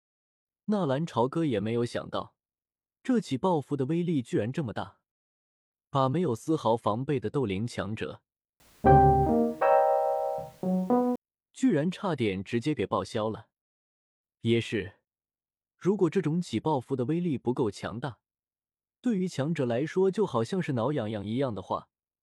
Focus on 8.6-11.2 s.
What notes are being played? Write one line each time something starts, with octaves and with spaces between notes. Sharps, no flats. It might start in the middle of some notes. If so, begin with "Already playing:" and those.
D2 G#2 C#3 C4 G4 G5
A#3 D#4
B4 C#5 D#5 G5 A#5 E6
F#3
B3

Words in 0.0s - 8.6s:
纳兰朝歌也没有想到，这起爆符的威力居然这么大，把没有丝毫防备的斗灵强者。